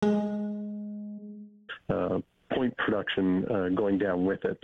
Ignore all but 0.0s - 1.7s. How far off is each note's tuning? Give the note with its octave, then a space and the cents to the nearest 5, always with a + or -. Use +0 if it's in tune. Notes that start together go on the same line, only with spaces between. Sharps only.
G#3 +5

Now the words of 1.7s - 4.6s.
uh, point production uh, going down with it.